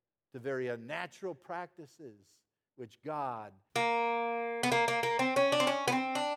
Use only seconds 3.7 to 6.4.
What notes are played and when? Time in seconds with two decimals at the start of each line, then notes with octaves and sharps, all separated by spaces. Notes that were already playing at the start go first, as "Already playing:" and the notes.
3.76 A#3
4.63 B3
4.72 A#3
4.88 A#3
5.03 A#3
5.19 C4
5.36 C#4
5.52 D4
5.60 C4
5.67 C#4
5.88 B3
5.92 C4
6.15 D4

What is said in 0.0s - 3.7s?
to very unnatural practices which God